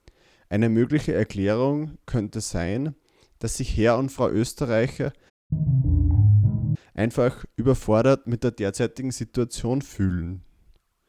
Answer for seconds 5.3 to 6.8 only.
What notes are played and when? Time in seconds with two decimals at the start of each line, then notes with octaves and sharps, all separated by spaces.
5.52 D#3
5.66 C3
5.84 A#1 E2 C#3 D4
6.14 G#2
6.43 B2 D#3 G#3
6.58 A#2 D#3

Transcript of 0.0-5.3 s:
Eine mögliche Erklärung könnte sein, dass sich Herr und Frau Österreicher